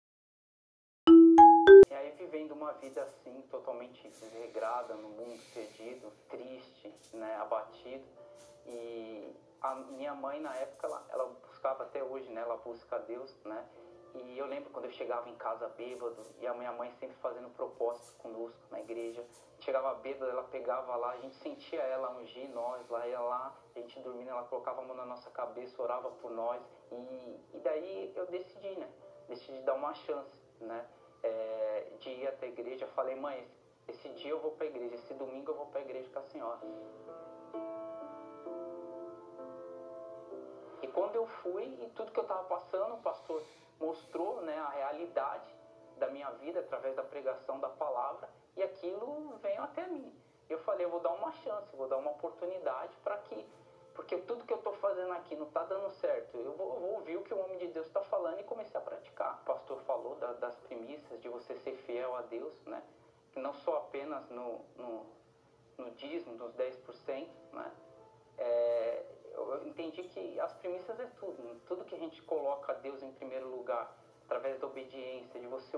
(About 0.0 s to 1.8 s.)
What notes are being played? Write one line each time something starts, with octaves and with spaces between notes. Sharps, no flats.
E4
G#5
G4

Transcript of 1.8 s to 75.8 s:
E aí vivendo uma vida assim, totalmente desregrada, no mundo perdido, triste, né, abatido. E a minha mãe na época, ela, ela buscava até hoje, né, ela busca a Deus, né? E eu lembro quando eu chegava em casa bêbado e a minha mãe sempre fazendo propósito conosco na igreja. Chegava bêbado, ela pegava lá, a gente sentia ela ungir nós, lá ia lá, a gente dormindo, ela colocava a mão na nossa cabeça, orava por nós. E, e daí eu decidi, né? Decidi dar uma chance, né? É, de ir até a igreja. Falei, mãe, esse dia eu vou para a igreja, esse domingo eu vou para a igreja com a senhora. E quando eu fui, e tudo que eu estava passando, o pastor mostrou né, a realidade da minha vida através da pregação da palavra, e aquilo veio até mim. Eu falei, eu vou dar uma chance, vou dar uma oportunidade para que porque tudo que eu estou fazendo aqui não está dando certo. Eu vou, eu vou, ouvir o que o homem de Deus está falando e comecei a praticar. O pastor falou da, das premissas de você ser fiel a Deus, né? Não só apenas no, no, no dízimo dos 10%, né? É, eu entendi que as premissas é tudo. Né? Tudo que a gente coloca a Deus em primeiro lugar, através da obediência, de você